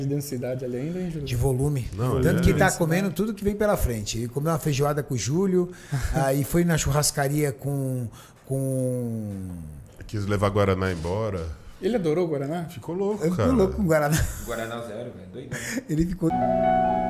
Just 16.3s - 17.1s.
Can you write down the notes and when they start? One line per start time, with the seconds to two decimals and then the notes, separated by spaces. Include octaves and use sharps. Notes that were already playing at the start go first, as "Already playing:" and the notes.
Already playing: B2 F#3 F#5 G#5
16.41 E5
16.63 F#5
16.84 G#5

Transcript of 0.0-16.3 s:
de densidade ali ainda, hein, Júlio? De volume. Não, Tanto ele que é- ele tá comendo tudo que vem pela frente. Ele comeu uma feijoada com o Júlio, aí foi na churrascaria com. com. Quis levar Guaraná embora. Ele adorou o Guaraná? Ficou louco, Eu cara. fico louco com o Guaraná. Guaraná zero, velho. Doidão. Ele ficou